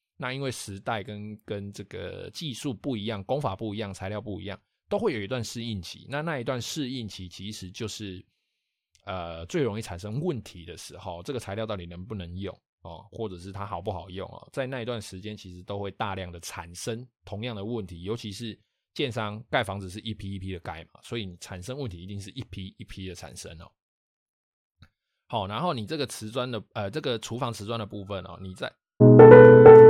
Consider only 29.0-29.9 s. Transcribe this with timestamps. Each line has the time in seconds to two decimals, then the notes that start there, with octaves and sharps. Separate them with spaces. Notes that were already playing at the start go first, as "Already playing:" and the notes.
Already playing: B2 G#3 D#4
29.19 A4
29.31 B4
29.66 A4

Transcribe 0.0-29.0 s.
那因为时代跟跟这个技术不一样，工法不一样，材料不一样，都会有一段适应期。那那一段适应期其实就是呃最容易产生问题的时候，这个材料到底能不能用哦，或者是它好不好用哦，在那一段时间其实都会大量的产生同样的问题，尤其是建商盖房子是一批一批的盖嘛，所以你产生问题一定是一批一批的产生哦。好，然后你这个瓷砖的，呃，这个厨房瓷砖的部分哦，你再